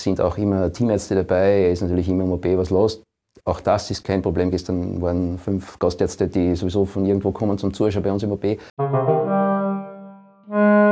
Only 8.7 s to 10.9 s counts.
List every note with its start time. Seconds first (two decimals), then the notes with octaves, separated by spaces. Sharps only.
8.79 C#3
8.93 C3
9.07 D#3
9.20 G3
10.46 G#3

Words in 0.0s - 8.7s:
sind auch immer Teamärzte dabei. Er ist natürlich immer im OP was los. Auch das ist kein Problem. Gestern waren fünf Gastärzte, die sowieso von irgendwo kommen zum Zuschauen bei uns im OP.